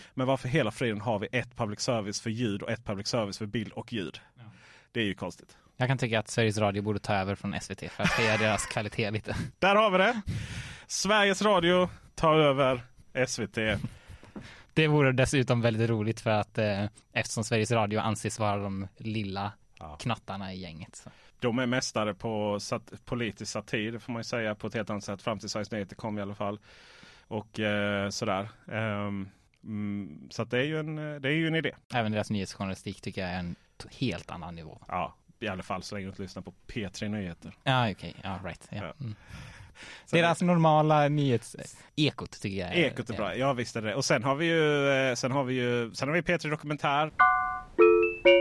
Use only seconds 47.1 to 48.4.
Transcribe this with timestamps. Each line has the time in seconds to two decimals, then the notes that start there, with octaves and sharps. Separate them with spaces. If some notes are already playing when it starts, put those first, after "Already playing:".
47.19 F#5 C6 D6 F#6 C7
47.79 F4 A4 E6 D#7
48.03 E7
48.25 F4 C#5 C#7 D7 F7 F#7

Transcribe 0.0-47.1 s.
Men varför hela friden har vi ett public service för ljud och ett public service för bild och ljud? Det är ju konstigt. Jag kan tycka att Sveriges Radio borde ta över från SVT för att höja deras kvalitet lite. Där har vi det! Sveriges Radio tar över SVT. Det vore dessutom väldigt roligt för att eh, eftersom Sveriges Radio anses vara de lilla Ja. knattarna i gänget. Så. De är mästare på sat politisk satir det får man ju säga på ett helt annat sätt. Fram till Sveriges Nyheter kom i alla fall. Och eh, sådär. Ehm, mm, så det är, ju en, det är ju en idé. Även deras nyhetsjournalistik tycker jag är en helt annan nivå. Ja, i alla fall så länge du inte lyssnar på P3 Nyheter. Ja, okej. Ja, right. Ja. Mm. Deras normala nyhets... Ekot tycker jag Ekot är bra, ja visst är det. Och sen har vi ju, eh, sen har vi ju sen har vi P3 Dokumentär